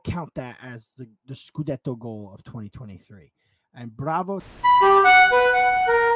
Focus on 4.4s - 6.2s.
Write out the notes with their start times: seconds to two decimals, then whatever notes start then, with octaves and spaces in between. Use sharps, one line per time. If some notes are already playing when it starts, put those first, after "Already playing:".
4.64 B5
4.82 G4
5.05 F#5
5.32 B4
5.53 F#5
5.88 A#4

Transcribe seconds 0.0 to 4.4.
count that as the, the Scudetto goal of 2023. And bravo